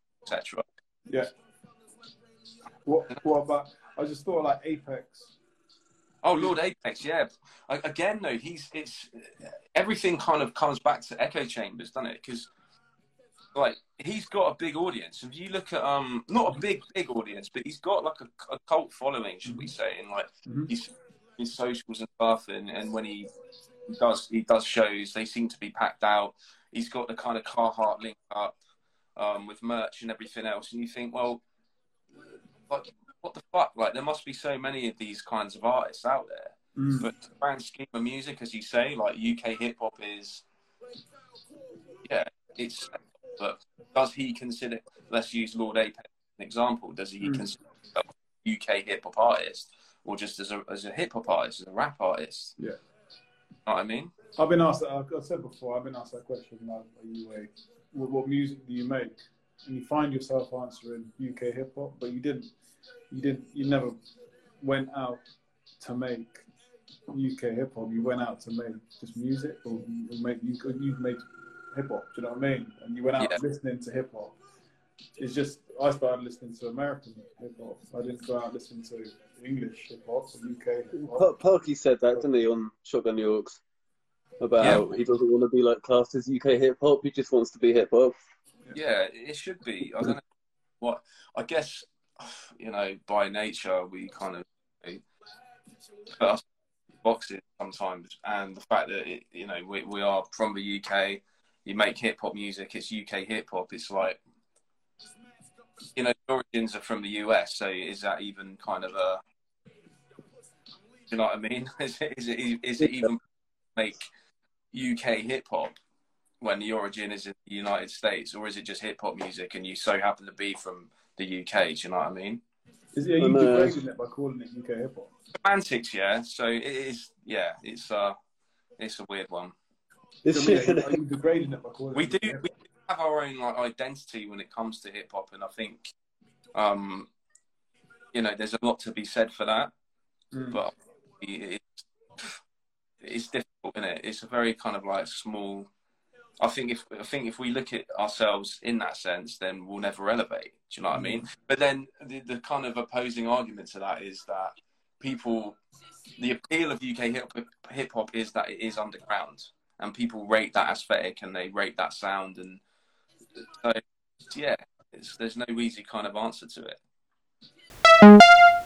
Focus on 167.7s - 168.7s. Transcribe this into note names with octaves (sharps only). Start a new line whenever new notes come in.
E5
G#3
F5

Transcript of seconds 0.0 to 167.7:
etc Yeah. What what about? I just thought like Apex. oh Lord Apex yeah. Again though he's it's everything kind of comes back to echo chambers doesn't it? Because like he's got a big audience. If you look at um not a big big audience but he's got like a, a cult following should we say and like Mhm. he's his socials and stuff and, and when he does he does shows they seem to be packed out. He's got the kind of Carhartt link up um, with merch and everything else and you think well like what the fuck like there must be so many of these kinds of artists out there Mm. but the grand scheme of music as you say like UK hip hop is yeah it's but does he consider let's use Lord Apex as an example does he Mm. consider a UK hip hop artist or just as a as a hip hop artist, as a rap artist. Yeah. Know what I mean? I've been asked. that- I've said before. I've been asked that question. Like, are you a what, what music do you make, and you find yourself answering UK hip hop, but you didn't, you didn't, you never went out to make UK hip hop. You went out to make just music, or you make you you make hip hop. Do you know what I mean? And you went out Yeah. listening to hip hop. It's just I started listening to American hip hop. I didn't go out listening to English hip hop or UK hip Pa- hop. Parky said that, didn't he, on Shotgun Yorks? About he doesn't want to be like classed as UK hip hop. He just wants to be hip hop. Yeah, it should be. I don't know what. I guess you know, by nature, we kind of you know, boxes sometimes, and the fact that it, you know we we are from the UK. You make hip hop music. It's UK hip hop. It's like you know, origins are from the US. So is that even kind of a? You know what I mean? Is it is it, is it even make UK hip hop when the origin is in the United States, or is it just hip hop music and you so happen to be from the UK? Do you know what I mean? Is, are you And, uh, degrading it by calling it UK hip hop? Semantics, yeah. So it is, yeah. It's uh, it's a weird one. This So, yeah, are you degrading it by calling We it do UK we do have our own like identity when it comes to hip hop, and I think, um, you know, there's a lot to be said for that. Mm. But it's it's difficult, isn't it? It's a very kind of like small. I think if I think if we look at ourselves in that sense, then we'll never elevate. Do you know what I mean? Mm. But then the, the kind of opposing argument to that is that people, the appeal of UK hip hop is that it is underground, and people rate that aesthetic and they rate that sound, and so yeah, it's, there's no easy kind of answer to it.